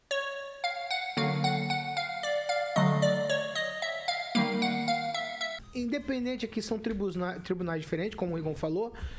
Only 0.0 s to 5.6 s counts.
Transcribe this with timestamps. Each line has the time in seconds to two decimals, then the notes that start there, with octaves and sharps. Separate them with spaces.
0.11 C#5
0.64 F5
0.91 F#5
1.17 D3 F#3 A#3 F5
1.44 F#5
1.70 F#5
1.97 F5
2.23 D5
2.49 F5
2.76 D3 F#3 A3 D#5
3.02 D5
3.30 C#5
3.55 D#5
3.82 E5
4.08 F5
4.35 D#3 G3 A#3 F5
4.62 F#5
4.88 F5
5.14 E5
5.41 E5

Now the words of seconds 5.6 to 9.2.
independente aqui são tribunais, tribunais diferentes, como o Igor falou,